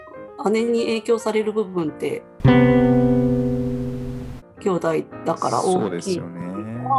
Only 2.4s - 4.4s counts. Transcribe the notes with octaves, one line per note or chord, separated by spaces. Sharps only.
C3 B3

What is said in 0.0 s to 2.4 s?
姉に影響される部分って